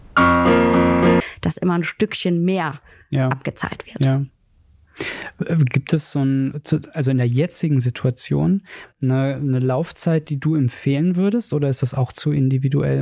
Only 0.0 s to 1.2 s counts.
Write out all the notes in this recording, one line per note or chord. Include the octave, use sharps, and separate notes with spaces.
F2 C#6 F6
F3 A#3
F2
F3 A#3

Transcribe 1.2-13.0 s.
dass immer ein Stückchen mehr ja. abgezahlt wird. Ja. Gibt es so ein, also in der jetzigen Situation, eine, eine Laufzeit, die du empfehlen würdest, oder ist das auch zu individuell?